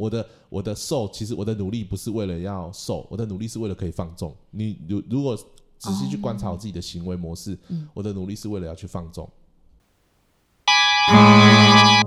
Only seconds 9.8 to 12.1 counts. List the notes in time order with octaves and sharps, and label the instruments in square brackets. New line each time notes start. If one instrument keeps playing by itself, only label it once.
[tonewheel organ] G#5 B5 D6
[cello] A2 G#3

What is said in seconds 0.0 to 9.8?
我的我的瘦，其实我的努力不是为了要瘦，我的努力是为了可以放纵。你如如果仔细去观察我自己的行为模式，嗯我的努力是为了要去放纵，